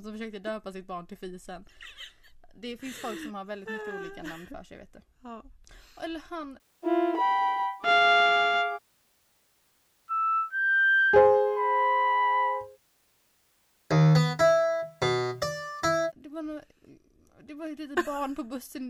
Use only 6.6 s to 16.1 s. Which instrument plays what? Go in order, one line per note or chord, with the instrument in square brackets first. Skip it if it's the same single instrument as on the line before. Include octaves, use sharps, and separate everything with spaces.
[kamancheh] E4 F4
G5 B5
[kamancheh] G#4 D6 [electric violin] F5
[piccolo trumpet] E6
G6
[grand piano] G#4 C5
[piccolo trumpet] B5
[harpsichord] D#2
B3
E4
B2
D5
E4